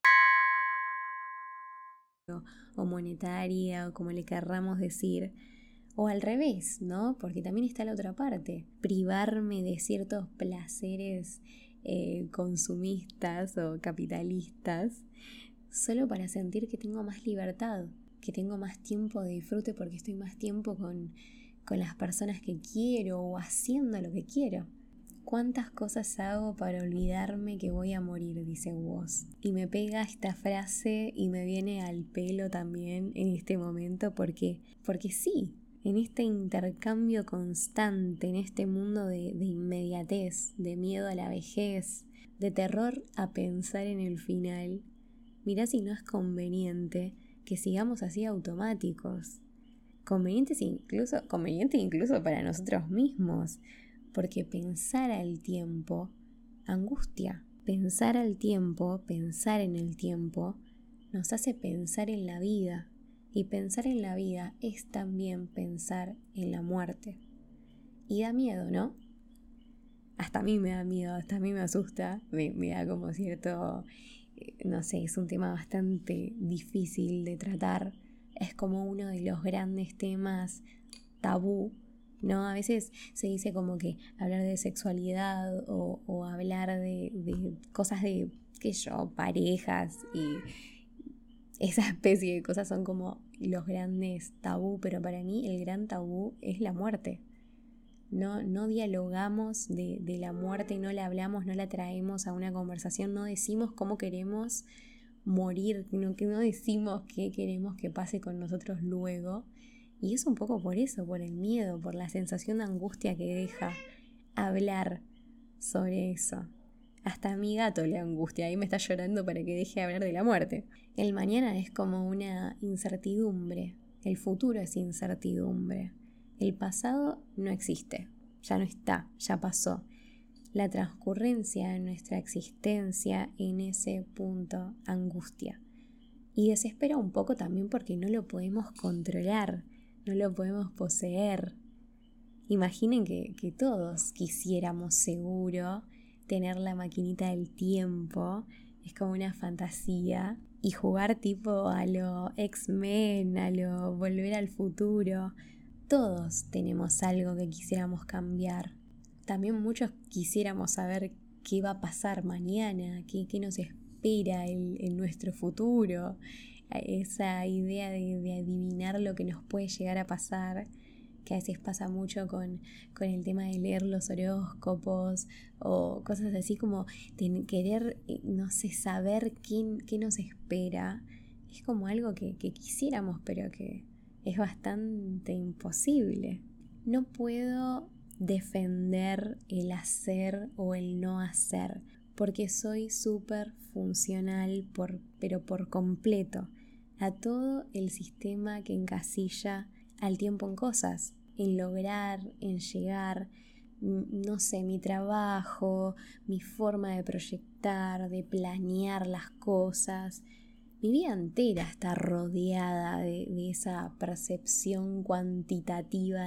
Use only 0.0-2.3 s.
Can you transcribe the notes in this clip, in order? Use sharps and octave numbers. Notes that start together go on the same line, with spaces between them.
C6 G#6 A#6 B6 C#7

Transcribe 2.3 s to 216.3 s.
o, o, monetaria, o como le querramos decir, o al revés, ¿no? Porque también está la otra parte, privarme de ciertos placeres eh, consumistas o capitalistas, solo para sentir que tengo más libertad, que tengo más tiempo de disfrute porque estoy más tiempo con, con las personas que quiero o haciendo lo que quiero. ¿Cuántas cosas hago para olvidarme que voy a morir? dice vos. Y me pega esta frase y me viene al pelo también en este momento porque, porque sí, en este intercambio constante, en este mundo de, inmediatez, de miedo a la vejez, de terror a pensar en el final, mirá si no es conveniente que sigamos así automáticos. Convenientes incluso, conveniente incluso para nosotros mismos, porque pensar al tiempo angustia. Pensar al tiempo, pensar en el tiempo, nos hace pensar en la vida, y pensar en la vida es también pensar en la muerte. Y da miedo, ¿no? Hasta a mí me da miedo, hasta a mí me asusta, me, da como cierto, eh, no sé, es un tema bastante difícil de tratar. Es como uno de los grandes temas tabú ¿no? A veces se dice como que hablar de sexualidad o, hablar de, cosas de, qué yo, parejas y esa especie de cosas son como los grandes tabú, pero para mí el gran tabú es la muerte. No, no dialogamos de, de la muerte, no la hablamos, no la traemos a una conversación, no decimos cómo queremos morir, no, que no decimos qué queremos que pase con nosotros luego. Y es un poco por eso, por el miedo, por la sensación de angustia que deja hablar sobre eso. Hasta a mi gato le angustia, ahí me está llorando para que deje de hablar de la muerte. El mañana es como una incertidumbre, el futuro es incertidumbre. El pasado no existe, ya no está, ya pasó. La transcurrencia de nuestra existencia en ese punto angustia. Y desespera un poco también porque no lo podemos controlar, no lo podemos poseer. Imaginen que, que todos quisiéramos seguro tener la maquinita del tiempo, es como una fantasía, y jugar tipo a lo X-Men, a lo Volver al futuro. Todos tenemos algo que quisiéramos cambiar. También muchos quisiéramos saber qué va a pasar mañana, qué, qué nos espera en nuestro futuro, esa idea de, de adivinar lo que nos puede llegar a pasar que a veces pasa mucho con, el tema de leer los horóscopos o cosas así como querer, eh, no sé, saber qué, qué nos espera. Es como algo que, que quisiéramos, pero que es bastante imposible. No puedo defender el hacer o el no hacer, porque soy súper funcional, por, pero por completo, a todo el sistema que encasilla al tiempo en cosas, en lograr, en llegar, no sé, mi trabajo, mi forma de proyectar, de planear las cosas. Mi vida entera está rodeada de, de, esa percepción cuantitativa